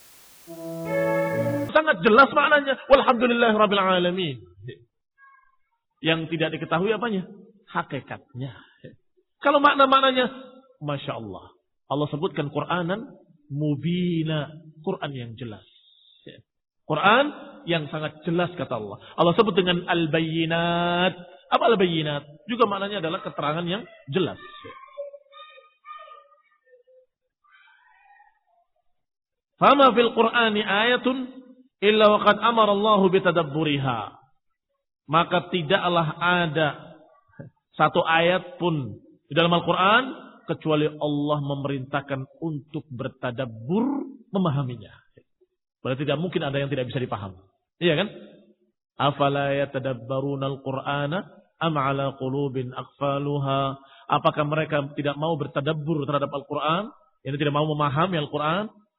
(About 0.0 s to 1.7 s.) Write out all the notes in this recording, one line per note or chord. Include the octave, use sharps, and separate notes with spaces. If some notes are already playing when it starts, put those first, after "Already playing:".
E3 E4
A4 C#5
A#2 D4